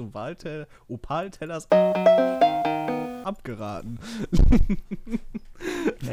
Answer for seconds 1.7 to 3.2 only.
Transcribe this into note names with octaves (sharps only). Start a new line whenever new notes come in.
F#3 D#5
F#3
E5
C4
D#3 F5
D#3
B3